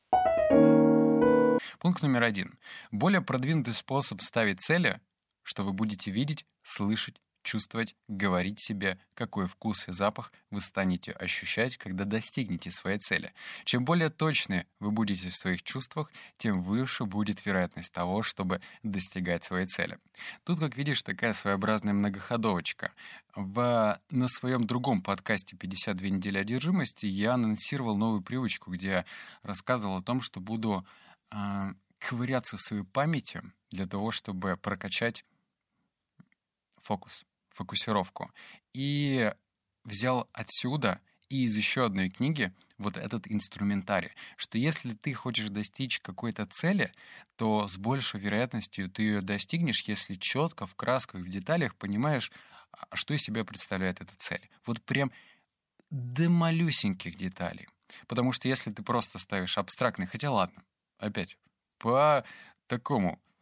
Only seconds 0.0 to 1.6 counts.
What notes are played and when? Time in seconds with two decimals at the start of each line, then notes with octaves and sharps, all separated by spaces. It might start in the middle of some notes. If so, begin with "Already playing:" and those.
0.13 F#5
0.25 E5
0.37 D#5
0.50 D#3 A#3 C#4 C#5
1.21 B4